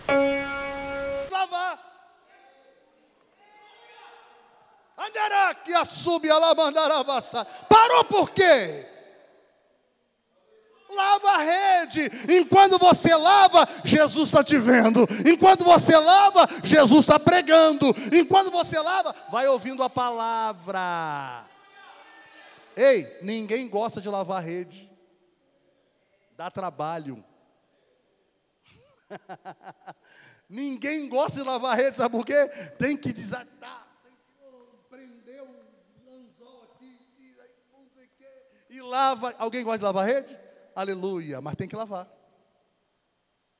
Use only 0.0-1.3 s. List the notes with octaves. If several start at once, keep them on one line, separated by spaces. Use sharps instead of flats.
C#4